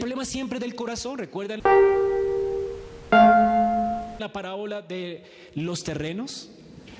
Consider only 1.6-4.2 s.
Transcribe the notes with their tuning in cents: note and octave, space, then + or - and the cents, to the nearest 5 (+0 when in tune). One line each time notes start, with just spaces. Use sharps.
G4 +0 A#4 +0
A3 -35 F5 +0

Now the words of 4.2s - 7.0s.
la parábola de los terrenos?